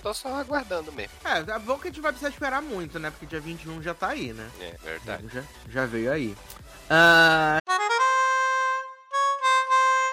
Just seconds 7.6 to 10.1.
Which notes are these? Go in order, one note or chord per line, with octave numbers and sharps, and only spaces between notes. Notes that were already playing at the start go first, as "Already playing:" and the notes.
F#4
G#4
A#4
C5
C#5
C5
C5